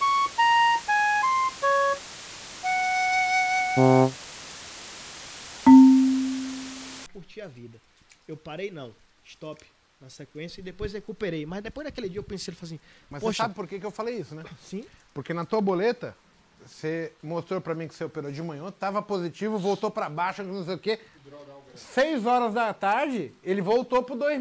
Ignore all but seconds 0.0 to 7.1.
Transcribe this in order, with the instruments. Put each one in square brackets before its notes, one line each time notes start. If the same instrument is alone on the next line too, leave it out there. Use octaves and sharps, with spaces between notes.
[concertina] C#6
A#5
G#5
C6
C#5
[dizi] F#5
[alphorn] C3
[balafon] C4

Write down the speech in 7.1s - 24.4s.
curtir a vida. Eu parei não, stop, na sequência, e depois recuperei. Mas depois daquele dia eu pensei, ele falou assim, Mas você sabe por que, que eu falei isso, né? sim, Porque na tua boleta, você mostrou pra mim que você operou de manhã, tava positivo, voltou pra baixo, não sei o quê. Seis horas da tarde, ele voltou pro 2